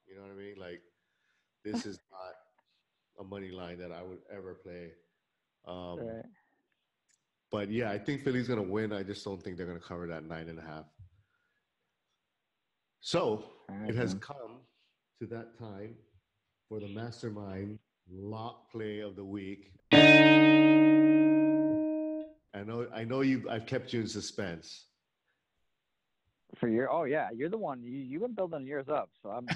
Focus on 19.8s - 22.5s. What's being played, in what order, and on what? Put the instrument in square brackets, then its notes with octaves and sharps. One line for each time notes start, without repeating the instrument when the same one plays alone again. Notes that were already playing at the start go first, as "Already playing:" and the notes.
[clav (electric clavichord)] D3 [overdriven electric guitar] D#4